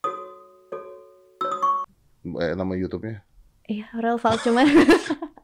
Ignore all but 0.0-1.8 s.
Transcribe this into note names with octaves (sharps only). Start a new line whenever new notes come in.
F#4 A4 C#5 D#6
F#4 A4 C#5
F#4 C#5 E6
D#6
C#6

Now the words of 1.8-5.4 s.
Eh, nama YouTube-nya? Iya, Aurel Val cuman